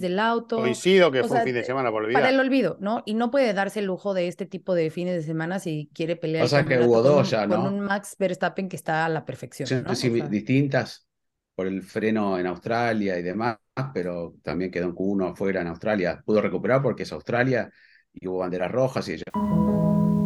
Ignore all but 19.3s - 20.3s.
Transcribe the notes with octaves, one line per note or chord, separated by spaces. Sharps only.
G#3 B5
E3
G#3